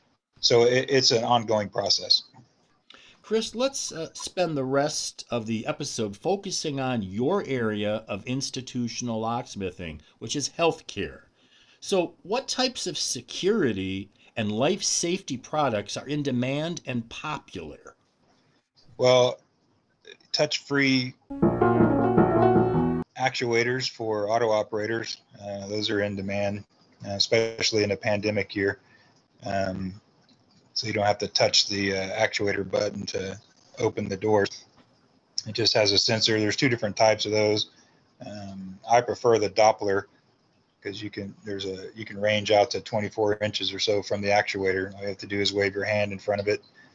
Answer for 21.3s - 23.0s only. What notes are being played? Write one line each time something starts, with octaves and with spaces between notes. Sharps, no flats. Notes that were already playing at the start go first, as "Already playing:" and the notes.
Already playing: C#4
A#1
A#2 F#4
A#1 D#4
C#4
A#2
F#4
A#1 F#4
E4
A#2
F#4
A#1
E2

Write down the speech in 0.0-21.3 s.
So it, it's an ongoing process. Chris, let's uh, spend the rest of the episode focusing on your area of institutional locksmithing, which is healthcare. So, what types of security and life safety products are in demand and popular? Well, touch free